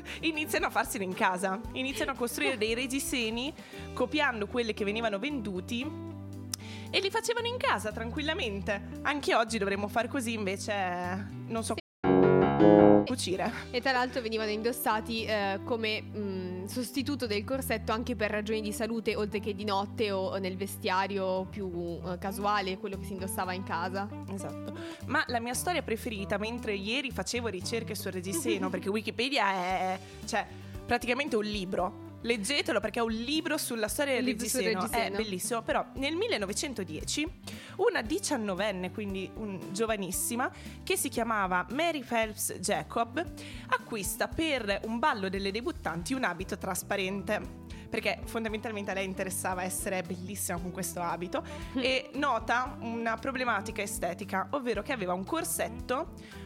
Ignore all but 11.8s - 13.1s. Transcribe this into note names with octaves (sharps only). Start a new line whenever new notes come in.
C#2 F#2
C#3
C#2
G#2 E3
C#2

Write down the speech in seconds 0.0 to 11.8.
iniziano a farsene in casa, iniziano a costruire dei reggiseni copiando quelli che venivano venduti e li facevano in casa tranquillamente. Anche oggi dovremmo fare così, invece non so Sì.